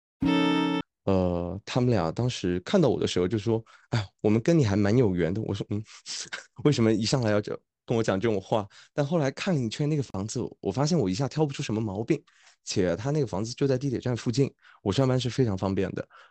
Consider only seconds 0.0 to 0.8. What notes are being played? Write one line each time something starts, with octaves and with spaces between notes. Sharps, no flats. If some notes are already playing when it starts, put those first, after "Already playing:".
F3 A#3 C#4 D#4 A4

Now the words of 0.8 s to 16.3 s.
呃，他们俩当时看到我的时候就说：“哎，我们跟你还蛮有缘的。”我说：“嗯，为什么一上来要就跟我讲这种话？”但后来看了一圈那个房子，我发现我一下挑不出什么毛病。且他那个房子就在地铁站附近，我上班是非常方便的，